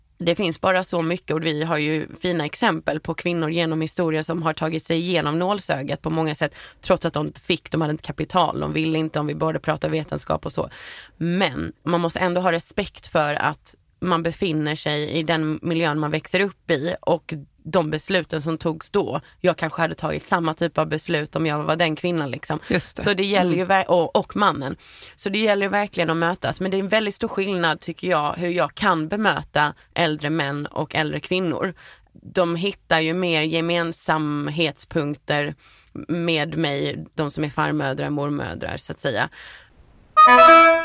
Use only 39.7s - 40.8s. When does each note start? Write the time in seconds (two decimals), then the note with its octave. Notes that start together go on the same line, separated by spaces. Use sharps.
40.17 D#5
40.27 B3
40.37 E5
40.48 E4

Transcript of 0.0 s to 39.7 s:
det finns bara så mycket och vi har ju fina exempel på kvinnor genom historia som har tagit sig igenom nålsögat på många sätt trots att de inte fick, de hade inte kapital, de ville inte om vi både pratar vetenskap och så. Men man måste ändå ha respekt för att man befinner sig i den miljön man växer upp i och de besluten som togs då, jag kanske hade tagit samma typ av beslut om jag var den kvinnan. Liksom. Just det. Så det gäller ju, Mm. och, och mannen. Så det gäller ju verkligen att mötas. Men det är en väldigt stor skillnad tycker jag hur jag kan bemöta äldre män och äldre kvinnor. De hittar ju mer gemensamhetspunkter med mig, de som är farmödrar, mormödrar så att säga.